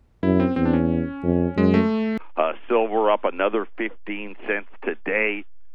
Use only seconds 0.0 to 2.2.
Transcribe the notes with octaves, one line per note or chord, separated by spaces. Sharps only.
F#2 E4
C4
E2 C4
D4
C#4
F2
F#2 G#3
A3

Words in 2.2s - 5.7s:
Uh, silver up another fifteen cents today,